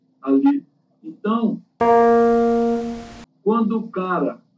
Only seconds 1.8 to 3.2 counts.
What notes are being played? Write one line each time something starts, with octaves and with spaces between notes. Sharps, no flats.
A#3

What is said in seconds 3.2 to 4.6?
quando o cara